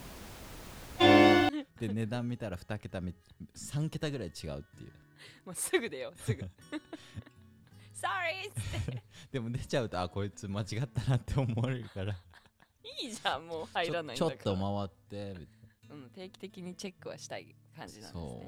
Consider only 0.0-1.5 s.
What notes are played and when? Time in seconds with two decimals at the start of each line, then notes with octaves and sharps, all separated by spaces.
1.00 G#2 D4 F4 F#5